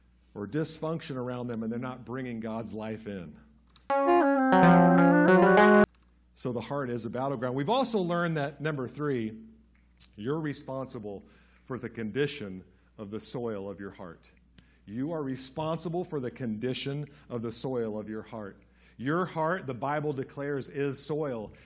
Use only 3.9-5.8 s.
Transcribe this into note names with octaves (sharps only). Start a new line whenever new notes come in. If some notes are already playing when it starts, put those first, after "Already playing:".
Already playing: C#4
F4
C#4
C4
F#3
F3
F#3
C4
F3 C#4
D4
F#3 F#4
F4
G3 F#4
G#3 F#4